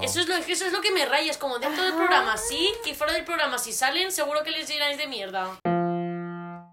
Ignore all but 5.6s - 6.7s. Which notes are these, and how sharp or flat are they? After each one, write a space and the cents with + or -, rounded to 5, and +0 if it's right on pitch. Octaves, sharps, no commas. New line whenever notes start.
F3 -15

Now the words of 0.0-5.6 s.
Eso es, lo, eso es lo que me raya, es como dentro del Ajá. programa sí, y fuera del programa si salen, seguro que les dirán de mierda.